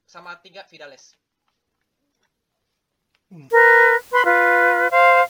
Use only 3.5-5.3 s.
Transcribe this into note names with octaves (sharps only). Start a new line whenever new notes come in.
A#4 B4
B4 B5 C6
F4 B4
C5 F5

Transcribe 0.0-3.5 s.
sama tiga Vidales Hmm.